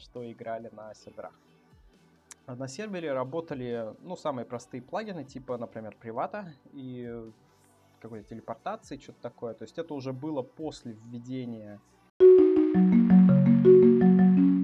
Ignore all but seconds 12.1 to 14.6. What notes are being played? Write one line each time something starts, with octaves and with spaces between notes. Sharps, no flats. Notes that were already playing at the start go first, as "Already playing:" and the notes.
F#4
D#4
D#4
F#3
A#3
F#3
C#3
A#3
F#4
A#3
F#3
F#3
C#4